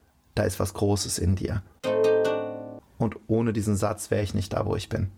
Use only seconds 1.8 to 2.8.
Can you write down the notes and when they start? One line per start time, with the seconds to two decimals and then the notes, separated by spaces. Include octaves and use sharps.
1.84 A2 A3 C4 D#4
2.04 D#4 G4
2.24 D4 F#4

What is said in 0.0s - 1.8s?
Da ist was Großes in dir.